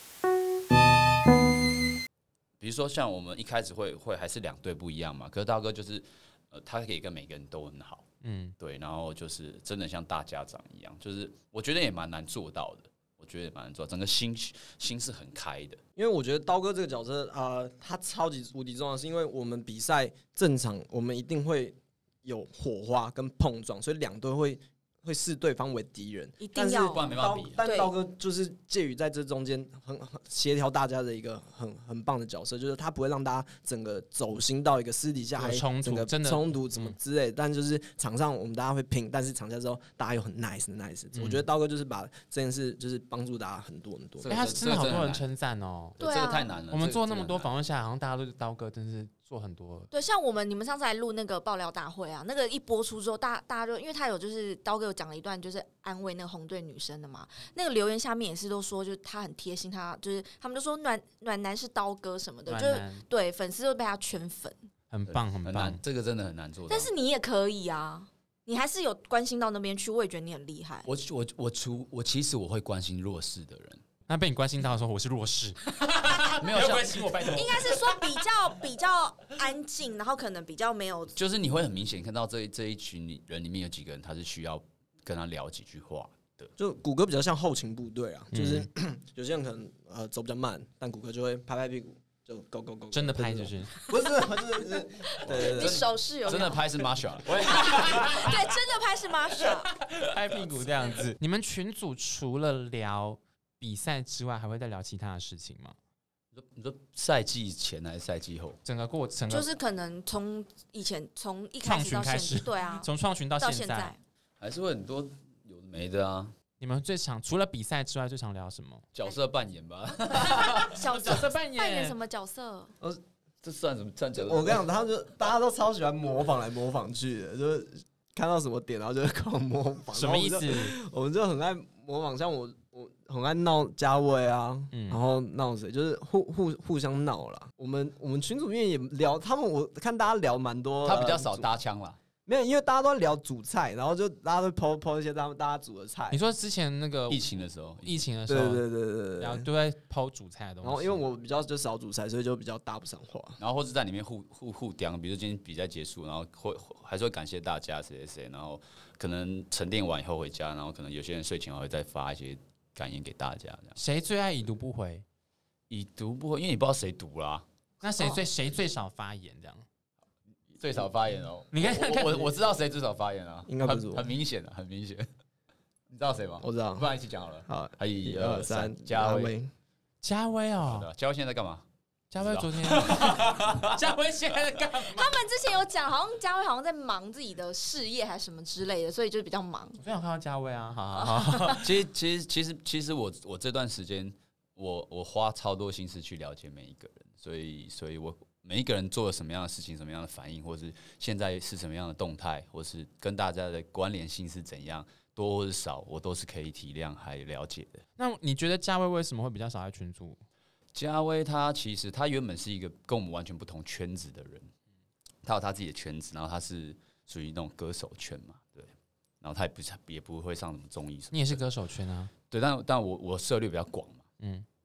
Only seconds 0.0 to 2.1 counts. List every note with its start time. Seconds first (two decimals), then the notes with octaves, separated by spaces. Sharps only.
0.24 F#4
0.71 D#2 B2 D#5 A5
1.26 D#2 B3 C7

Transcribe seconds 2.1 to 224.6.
比如说像我们一开始会会还是两队不一样嘛，可是刀哥就是呃，他可以跟每个人都很好，嗯，对，然后就是真的像大家长一样，就是我觉得也蛮难做到的，我觉得也蛮难做到，整个心心是很开的。因为我觉得刀哥这个角色啊、呃，他超级无敌重要，是因为我们比赛正常，我们一定会。有火花跟碰撞，所以两队会会视对方为敌人，一定要。不然没办法比。啊对。但刀哥就是介于在这中间，很很协调大家的一个很很棒的角色，就是他不会让大家整个走心到一个私底下还有冲突整个真的冲突怎么嗯之类，但就是场上我们大家会拼，但是场下之后大家又很 nice 很 nice，、我嗯觉得刀哥就是把这件事就是帮助大家很多很多这。哎，他这真的好多人称赞哦。这个太难了。我们做那么多访问下来，好像大家都是刀哥，真是做很多。对，像我们你们上次来录那个爆料大会啊，那个一播出之后，大大家就因为他有就是刀哥有讲了一段就是安慰那个红队女生的嘛，那个留言下面也是都说，就是他很贴心，他就是他们就说暖暖男是刀哥什么的，就是对粉丝都被他圈粉，很棒，很棒。这个真的很难做到。但是你也可以啊，你还是有关心到那边去，我也觉得你很厉害。我我我除我其实我会关心弱势的人，那被你关心到的时候，我是弱势，没有关心我，拜托。应该是说比较比较安静，然后可能比较没有就是你会很明显看到这一这一群人里面有几个人他是需要跟他聊几句话的。就谷歌比较像后勤部队啊，就是、 嗯有些人可能呃走比较慢，但谷歌就会拍拍屁股就 go go go，真的拍就是，不是不是不是，对对你对，手势有真的拍是 Marsha， 对，真的拍是 Marsha。拍屁股这样子。你们群组除了聊比赛之外，还会再聊其他的事情吗？你说你说赛季前还是赛季后？整个过程就是可能从以前从一创开始到现群开始在，对啊，从创群到现在，到现在，还是会很多有的没的啊，你们最常除了比赛之外，最常聊什么？角色扮演吧，小 角色扮演，扮演什么角色？呃这算什么？算角色？我跟你讲，他们就大家都超喜欢模仿来模仿去的，就是看到什么点，然后就会狂模仿。什么意思？我们就很爱模仿，像我我很爱闹嘉威啊，嗯然后闹谁，就是互互互相闹啦。我们我们群组里面也聊，他们我看大家聊蛮多，他比较少呃搭腔啦。没有，因为大家都在聊煮菜，然后就大家都 po po 一些他们大家煮的菜你。说之前那个疫情的时候，疫情的时候，对对对对对对。然后都在抛煮菜的东西。然后因为我比较就少煮菜，所以就比较搭不上话。然后或是在里面互互互刁，比如说今天比赛结束，然后会还是会感谢大家谁谁谁，然后可能沉淀完以后回家，然后可能有些人睡前还会再发一些感言给大家，这样谁最爱已读不回？已读不回，因为你不知道谁读啦、那谁最谁最少发言？这样最少发言哦。你看看我我我知道谁最少发言啊，应该不是我很很明显的，很明显。你知道谁吗？我知道不然一起讲好了。好，一一二二三三，，嘉威。威，嘉威哦，嘉威现在在干嘛？嘉威昨天，嘉威现在在干嘛？他们之前有讲，好像嘉威好像在忙自己的事业还是什么之类的，所以就比较忙。我非常看到嘉威啊，好好好，其实其实其实其实我我这段时间，我我花超多心思去了解每一个人，所以所以我每一个人做了什么样的事情，什么样的反应，或是现在是什么样的动态，或是跟大家的关联性是怎样，多或是少，我都是可以体谅还了解的。那你觉得嘉威为什么会比较少在群组？嘉威他其实他原本是一个跟我们完全不同圈子的人，他有他自己的圈子，然后他是属于那种歌手圈嘛，对，然后他也不是也不会上什么综艺什么，你也是歌手圈啊，对，但但我我涉猎比较广嘛，嗯，